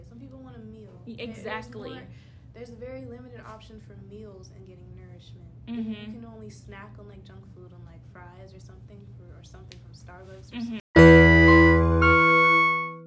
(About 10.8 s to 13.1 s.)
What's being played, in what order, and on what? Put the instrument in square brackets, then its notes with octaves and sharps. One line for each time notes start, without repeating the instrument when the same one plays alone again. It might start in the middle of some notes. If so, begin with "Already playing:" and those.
[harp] E2 [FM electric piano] E4 B4 [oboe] B5
[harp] C6
[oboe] C#6 [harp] F6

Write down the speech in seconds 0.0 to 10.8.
Some people want a meal. Exactly. There's, more- there's a very limited option for meals and getting nourishment. Mhm. You can only snack on like junk food, on like fries or something for, or something from Starbucks or Mhm.